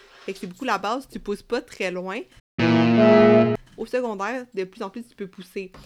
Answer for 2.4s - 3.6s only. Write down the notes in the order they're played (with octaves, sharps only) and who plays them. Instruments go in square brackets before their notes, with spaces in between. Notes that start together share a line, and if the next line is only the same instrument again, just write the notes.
[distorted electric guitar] A#2 [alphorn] E3
[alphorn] G#3 [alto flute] E5